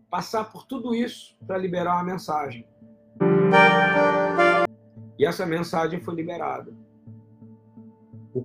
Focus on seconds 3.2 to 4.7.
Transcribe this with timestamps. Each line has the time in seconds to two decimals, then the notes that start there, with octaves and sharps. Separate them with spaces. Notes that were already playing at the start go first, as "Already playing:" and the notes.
Already playing: D3 F3 G3
3.52 A#4 D5 G5
3.95 D4
4.37 F4 D5 F5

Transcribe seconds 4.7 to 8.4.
E essa mensagem foi liberada. O